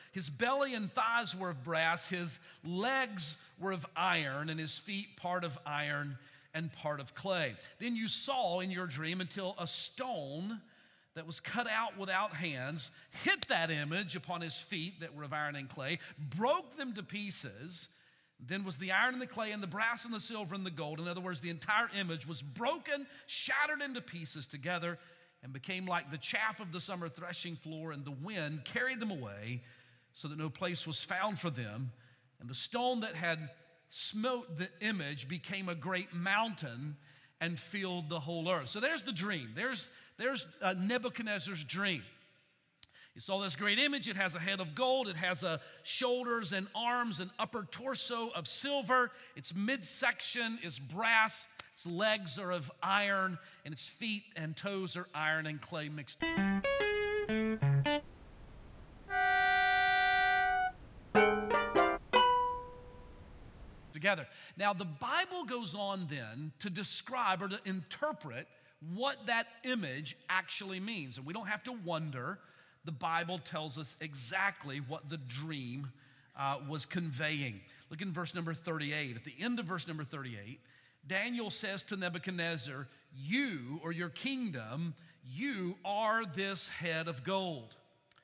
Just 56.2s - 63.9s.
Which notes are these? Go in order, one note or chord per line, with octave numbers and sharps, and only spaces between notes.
E4
G3
C#5
G#4
A3
C#3
D4
G4 F#5
G#3 A4 F#5 G5
A#4 D5
E4 G4 C5 D5 F5
B4 B5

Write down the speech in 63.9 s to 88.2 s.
together. Now, the Bible goes on then to describe or to interpret what that image actually means. And we don't have to wonder. The Bible tells us exactly what the dream uh, was conveying. Look in verse number 38. At the end of verse number 38, Daniel says to Nebuchadnezzar, You or your kingdom, you are this head of gold.